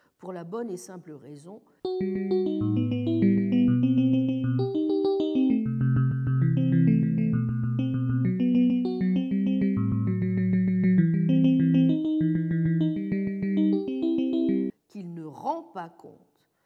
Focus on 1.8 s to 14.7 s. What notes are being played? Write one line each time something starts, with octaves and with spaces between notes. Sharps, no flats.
F#4
G3
G3
F#4
D#4
A2
B3
B3
E4
G3
G3
B3
B2
C4
C4
C4
C4
B2
G4
D#4
G4
G4
D#4
C4
A3
C3
C3
C3
C3
C3
E3
C4
E3
A3
E3
A3
B2
B2
B2
C4
B2
B2
F#3
B3
B3
B3
F#4
F#3
C4
G3
C4
G3
A2
A2
F#3
F#3
F#3
F#3
F#3
F#3
E3
G3
C4
C4
E3
C4
D#4
D#4
E3
E3
E3
E3
D#4
G3
G3
G3
G3
D#4
G4
C4
E4
C4
E4
G3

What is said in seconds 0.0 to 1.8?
pour la bonne et simple raison